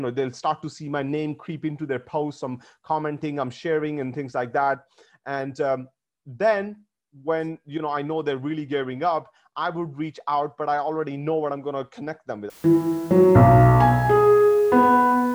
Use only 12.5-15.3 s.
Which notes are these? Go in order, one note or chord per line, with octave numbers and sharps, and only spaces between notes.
E3
F#3
B1
G#5
G#4
B3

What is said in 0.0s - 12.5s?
know they'll start to see my name creep into their posts i'm commenting i'm sharing and things like that. And um, then when you know i know they're really gearing up i would reach out but i already know what i'm going to connect them with.